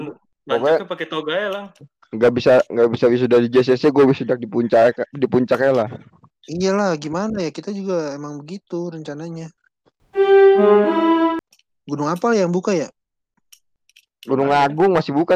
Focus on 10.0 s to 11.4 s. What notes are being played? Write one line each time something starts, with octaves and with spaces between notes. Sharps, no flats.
G4
G#3
E4